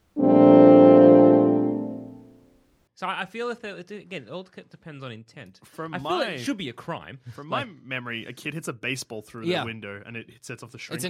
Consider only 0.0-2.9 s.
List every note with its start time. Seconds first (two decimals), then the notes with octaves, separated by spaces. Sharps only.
0.19 A#2 F3 G3 A3 C4 D4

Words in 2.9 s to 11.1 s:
So I I feel if it, again, it all depends on intent. From I feel my- it should be a crime. From Like, my memory, a kid hits a baseball through Yeah. the window and it sets off the shrink it's ray.